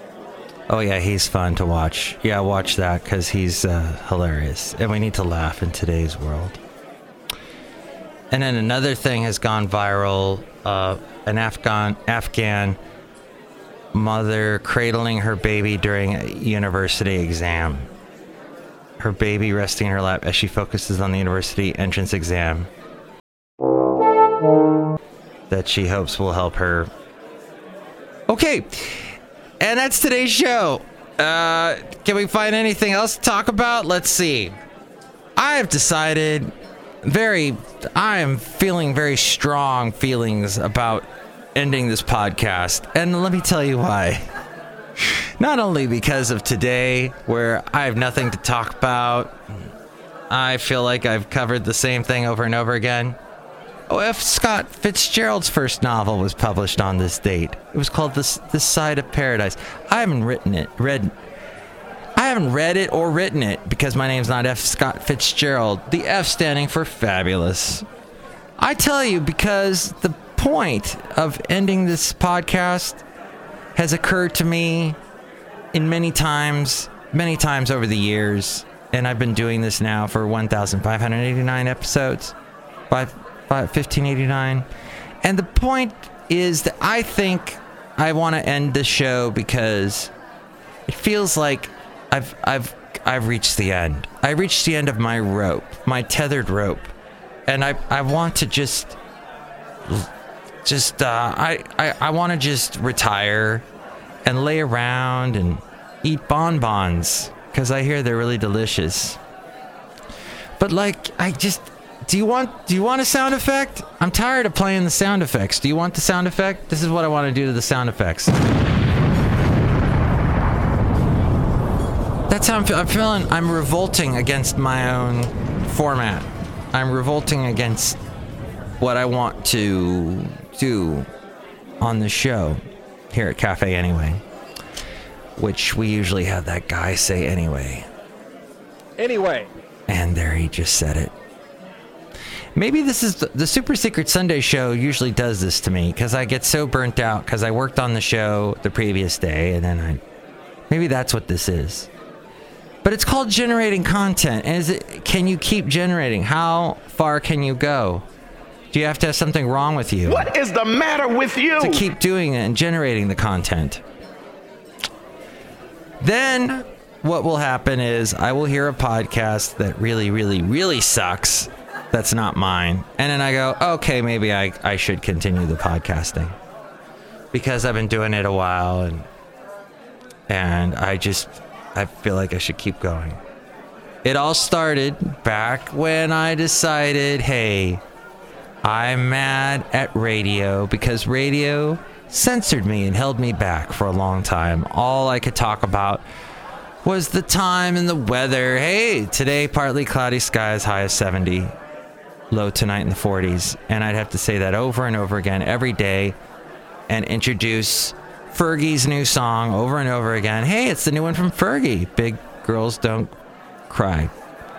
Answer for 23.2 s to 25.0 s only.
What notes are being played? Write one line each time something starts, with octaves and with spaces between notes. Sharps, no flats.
C2
A4
D#3